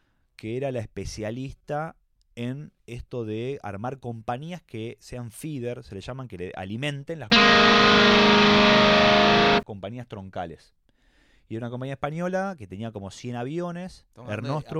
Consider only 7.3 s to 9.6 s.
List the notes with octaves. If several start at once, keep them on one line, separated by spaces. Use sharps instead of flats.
G#3 A#3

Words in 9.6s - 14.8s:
compañías troncales. Y era una compañía española que tenía como 100 aviones, Estamos